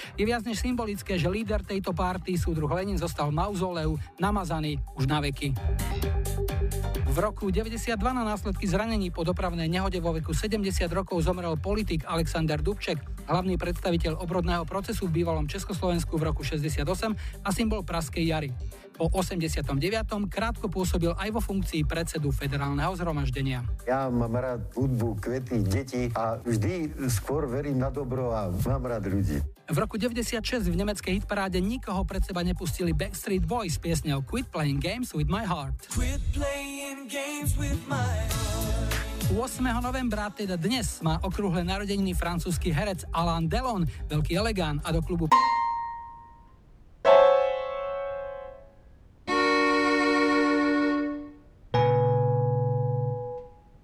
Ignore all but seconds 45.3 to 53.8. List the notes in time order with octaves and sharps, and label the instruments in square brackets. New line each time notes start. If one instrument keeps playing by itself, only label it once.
[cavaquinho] A#5 C6
[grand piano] C5 C#5 E5 F#5 G#5 A5
[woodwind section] D4 [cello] F#4 A#4
[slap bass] A#2 C#3 [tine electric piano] B4 G#5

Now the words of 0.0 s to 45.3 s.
Je viac než symbolické, že líder tejto párty, súdruh Lenin, zostal v mauzoleu namazaný už na veky. V roku 92 na následky zranení po dopravnej nehode vo veku 70 rokov zomrel politik Alexander Dubček, hlavný predstaviteľ obrodného procesu v bývalom Československu v roku 68 a symbol Praskej jary. Po 89. krátko pôsobil aj vo funkcii predsedu federálneho zhromaždenia. Ja mám rád hudbu, kvety, deti a vždy skôr verím na dobro a mám rád ľudí. V roku 96 v nemeckej hitparáde nikoho pred seba nepustili Backstreet Boys s piesňou Quit Playing Games with My Heart. Quit playing games with my heart. 8. novembra, teda dnes, má okrúhle narodeniny francúzsky herec Alain Delon, veľký elegán a do klubu